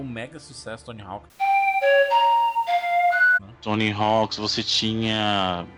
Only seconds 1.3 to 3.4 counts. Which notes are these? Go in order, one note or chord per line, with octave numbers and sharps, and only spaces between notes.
G5
C#5
A#5
F5
F#6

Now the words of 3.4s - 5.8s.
né? Tony Hawks, você tinha